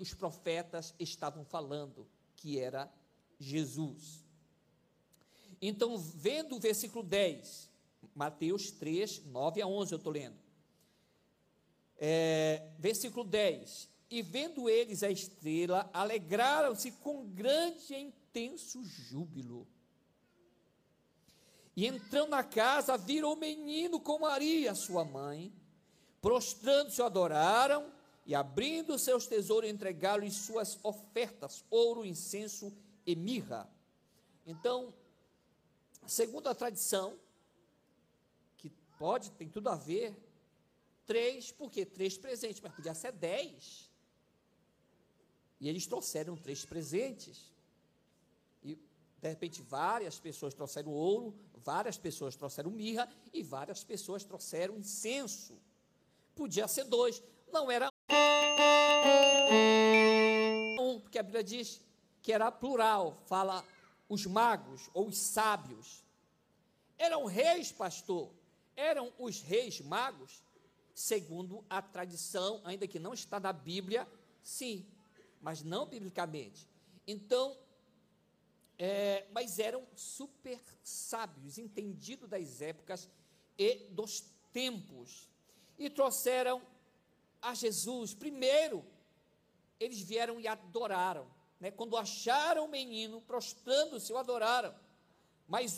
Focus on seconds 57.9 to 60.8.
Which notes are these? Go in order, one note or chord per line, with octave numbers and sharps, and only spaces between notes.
D4 F7
F7
F7
D4 F7
F7
F7
C#4 F7
F7
F7
A3
D7